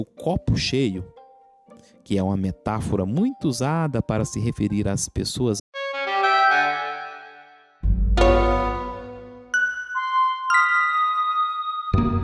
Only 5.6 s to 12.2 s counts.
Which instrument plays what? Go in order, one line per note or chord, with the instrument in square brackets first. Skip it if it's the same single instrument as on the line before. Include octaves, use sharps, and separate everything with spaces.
[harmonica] C#5
C#4
G3 G4
E5 G5
D3 F#5 G#5
[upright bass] G#1 F#2
[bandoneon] B3 [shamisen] F4 C#5
[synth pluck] F#6
[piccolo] C6
[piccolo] D#6 [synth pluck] F6 B6
[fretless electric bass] F#2 A#3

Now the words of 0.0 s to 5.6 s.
copo cheio, que é uma metáfora muito usada para se referir às pessoas